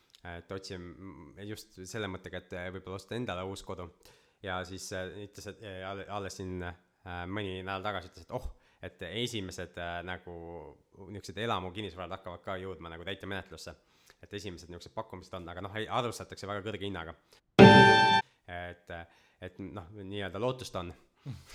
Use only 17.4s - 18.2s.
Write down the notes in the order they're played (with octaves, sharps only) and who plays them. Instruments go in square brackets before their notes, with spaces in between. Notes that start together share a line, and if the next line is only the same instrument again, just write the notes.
[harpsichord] B1 A2 G3 [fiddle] G5 A5